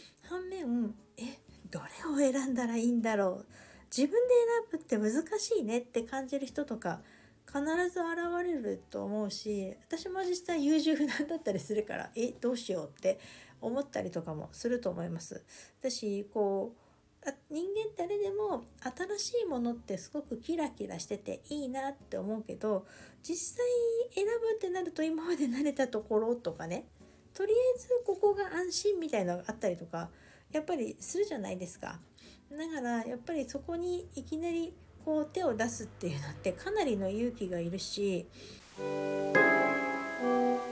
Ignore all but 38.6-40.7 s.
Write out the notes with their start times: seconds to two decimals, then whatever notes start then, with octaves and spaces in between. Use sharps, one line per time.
38.77 D3 G3 B4
39.35 C#4 E4 G#4 C5 G#6 C7
40.20 F#2 B3 G4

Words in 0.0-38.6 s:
反面えどれを選んだらいいんだろう？自分で選ぶって難しいねって感じる人とか必ず現れると思うし私も実際優柔不断だったりするからえどうしようって思ったりとかもすると思います。私こう人間誰でも新しいものってすごくキラキラしてていいなって思うけど実際選ぶってなると今まで慣れたところとかねとりあえずここが安心みたいなのがあったりとかやっぱりするじゃないですか。だからやっぱりそこにいきなりこう手を出すっていうのってかなりの勇気がいるし、